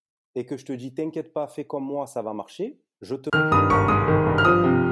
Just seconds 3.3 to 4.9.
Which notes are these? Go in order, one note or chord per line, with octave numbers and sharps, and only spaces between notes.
D#3 F6
G2 D#6
G#1 C#6
G#3 D#6
D#3
G2
F6
F3 D#6
C3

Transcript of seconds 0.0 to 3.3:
et que je te dis t'inquiète pas, fais comme moi, ça va marcher, je te